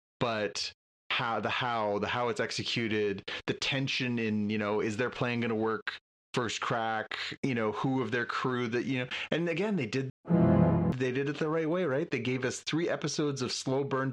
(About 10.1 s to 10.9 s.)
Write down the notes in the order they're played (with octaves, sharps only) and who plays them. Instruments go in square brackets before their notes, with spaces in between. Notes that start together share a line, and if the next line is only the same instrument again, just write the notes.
[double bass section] C2 F#2 B2 E3 F3 G#3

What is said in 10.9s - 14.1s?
they did it the right way right they gave us three episodes of slow burn